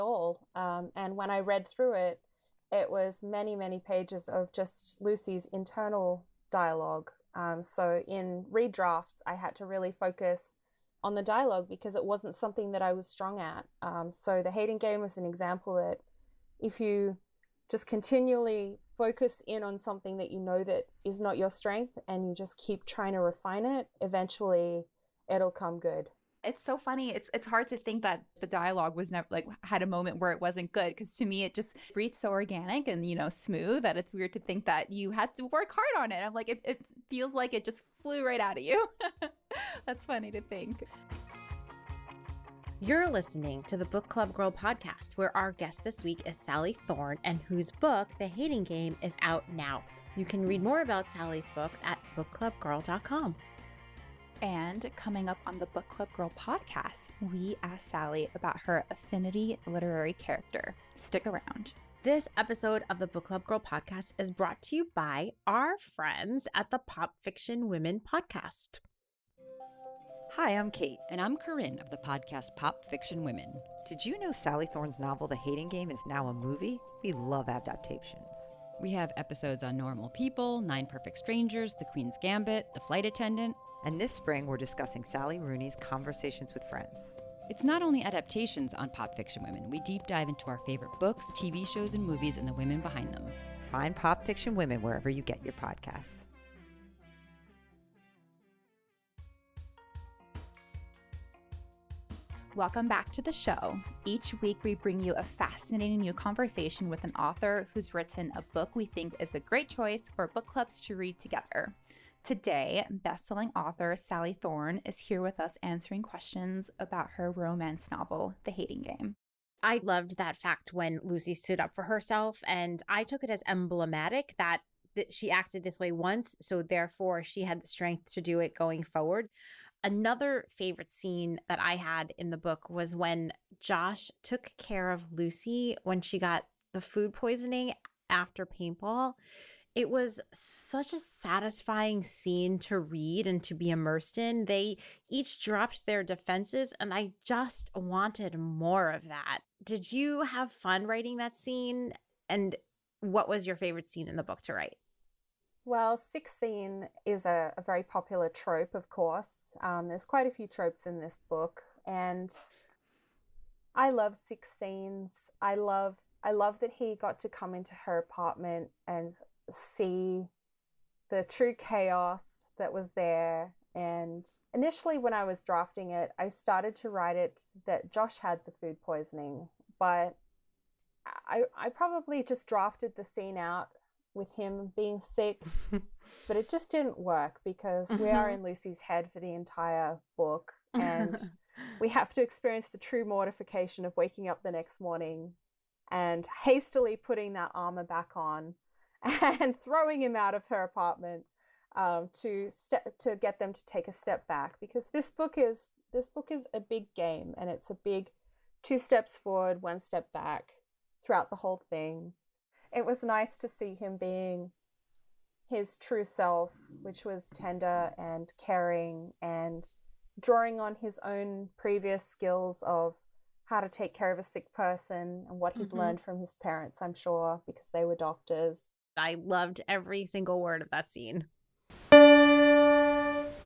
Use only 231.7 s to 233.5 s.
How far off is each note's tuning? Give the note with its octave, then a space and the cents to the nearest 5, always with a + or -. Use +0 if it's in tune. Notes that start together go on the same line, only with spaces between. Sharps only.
D4 -35 D5 +0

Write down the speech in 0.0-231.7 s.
all. Um, and when I read through it, it was many, many pages of just Lucy's internal dialogue um, so in redrafts, I had to really focus on the dialogue because it wasn't something that I was strong at. Um, so the hating game was an example that if you just continually focus in on something that you know that is not your strength and you just keep trying to refine it, eventually it'll come good it's so funny. It's it's hard to think that the dialogue was never like had a moment where it wasn't good because to me it just reads so organic and you know smooth that it's weird to think that you had to work hard on it. I'm like it, it feels like it just flew right out of you. That's funny to think. You're listening to the Book Club Girl podcast, where our guest this week is Sally Thorne, and whose book, The Hating Game, is out now. You can read more about Sally's books at bookclubgirl.com. And coming up on the Book Club Girl podcast, we ask Sally about her affinity literary character. Stick around. This episode of the Book Club Girl podcast is brought to you by our friends at the Pop Fiction Women podcast. Hi, I'm Kate. And I'm Corinne of the podcast Pop Fiction Women. Did you know Sally Thorne's novel, The Hating Game, is now a movie? We love adaptations. We have episodes on normal people, Nine Perfect Strangers, The Queen's Gambit, The Flight Attendant. And this spring, we're discussing Sally Rooney's Conversations with Friends. It's not only adaptations on Pop Fiction Women, we deep dive into our favorite books, TV shows, and movies and the women behind them. Find Pop Fiction Women wherever you get your podcasts. Welcome back to the show. Each week, we bring you a fascinating new conversation with an author who's written a book we think is a great choice for book clubs to read together. Today, bestselling author Sally Thorne is here with us answering questions about her romance novel, The Hating Game. I loved that fact when Lucy stood up for herself, and I took it as emblematic that that she acted this way once, so therefore she had the strength to do it going forward. Another favorite scene that I had in the book was when Josh took care of Lucy when she got the food poisoning after paintball. It was such a satisfying scene to read and to be immersed in. They each dropped their defenses, and I just wanted more of that. Did you have fun writing that scene? And what was your favorite scene in the book to write? Well, sex scene is a, a very popular trope, of course. Um, there's quite a few tropes in this book, and I love sex scenes. I love I love that he got to come into her apartment and see the true chaos that was there. And initially, when I was drafting it, I started to write it that Josh had the food poisoning, but I, I probably just drafted the scene out with him being sick, but it just didn't work because mm-hmm. we are mm-hmm. in Lucy's head for the entire book and we have to experience the true mortification of waking up the next morning and hastily putting that armor back on and throwing him out of her apartment um, to step to get them to take a step back because this book is this book is a big game and it's a big two steps forward, one step back throughout the whole thing it was nice to see him being his true self, which was tender and caring and drawing on his own previous skills of how to take care of a sick person and what he's mm-hmm. learned from his parents, I'm sure, because they were doctors. I loved every single word of that scene.